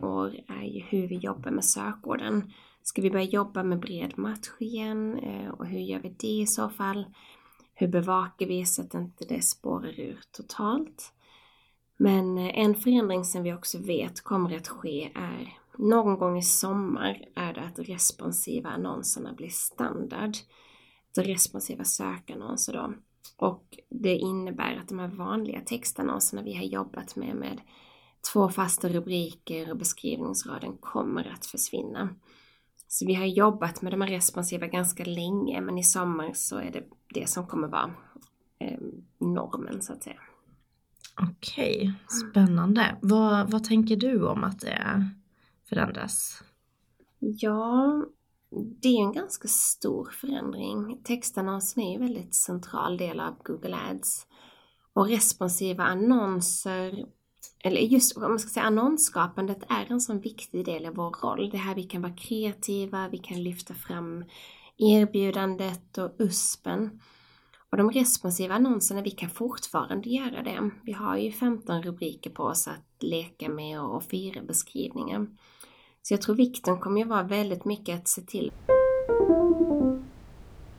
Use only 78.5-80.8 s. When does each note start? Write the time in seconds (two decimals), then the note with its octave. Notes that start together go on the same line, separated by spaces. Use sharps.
78.69 C5
79.09 A#4
79.20 G4
79.29 E4
79.40 F4
79.50 E4
79.60 E4
79.70 D4
79.80 C4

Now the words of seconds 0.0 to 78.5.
år är ju hur vi jobbar med sökorden. Ska vi börja jobba med bred match igen eh, och hur gör vi det i så fall? Hur bevakar vi så att inte det spårar ur totalt? Men eh, en förändring som vi också vet kommer att ske är någon gång i sommar är det att responsiva annonserna blir standard responsiva sökannonser då. Och det innebär att de här vanliga textannonserna vi har jobbat med, med två fasta rubriker och beskrivningsraden kommer att försvinna. Så vi har jobbat med de här responsiva ganska länge, men i sommar så är det det som kommer vara eh, normen så att säga. Okej, spännande. Vad, vad tänker du om att det förändras? Ja, det är en ganska stor förändring. Textannonsen är ju en väldigt central del av Google Ads. Och responsiva annonser, eller just om man ska säga annonsskapandet är en sån viktig del av vår roll. Det här vi kan vara kreativa, vi kan lyfta fram erbjudandet och USPen. Och de responsiva annonserna, vi kan fortfarande göra det. Vi har ju 15 rubriker på oss att leka med och fyra beskrivningar. Så jag tror vikten kommer ju vara väldigt mycket att se till